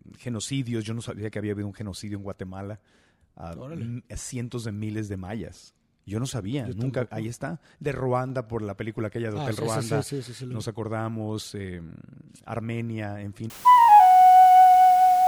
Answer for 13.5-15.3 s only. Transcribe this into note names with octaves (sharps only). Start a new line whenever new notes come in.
B5
A#5
G#5
F#5